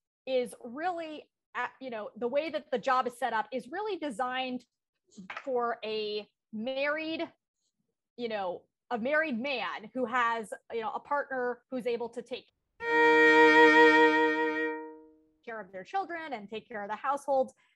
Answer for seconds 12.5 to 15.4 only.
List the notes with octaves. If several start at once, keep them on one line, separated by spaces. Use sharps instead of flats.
D#4 A#4